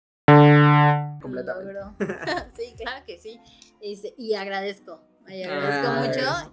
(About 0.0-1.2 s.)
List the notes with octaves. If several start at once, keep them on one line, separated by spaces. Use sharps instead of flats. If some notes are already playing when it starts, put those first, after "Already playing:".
D3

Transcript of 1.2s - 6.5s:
completamente. Sí, claro que sí. Este, y agradezco. y agradezco Ay, mucho.